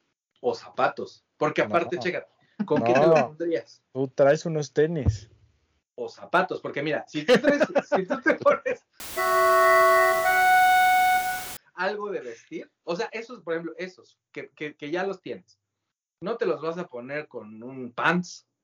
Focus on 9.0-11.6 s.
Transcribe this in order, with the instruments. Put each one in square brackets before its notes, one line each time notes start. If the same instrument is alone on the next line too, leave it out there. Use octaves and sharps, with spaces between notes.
[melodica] F#4 E5
F#5